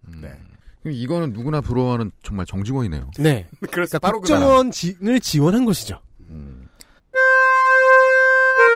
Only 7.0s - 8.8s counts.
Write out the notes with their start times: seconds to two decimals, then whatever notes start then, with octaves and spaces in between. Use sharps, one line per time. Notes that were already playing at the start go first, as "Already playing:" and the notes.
7.15 C5
8.58 A#4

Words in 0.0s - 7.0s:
음. 네. 그럼 이거는 누구나 부러워하는 정말 정직원이네요. 네. 그러니까 바로 그. 국정원을 지원한 것이죠. 음.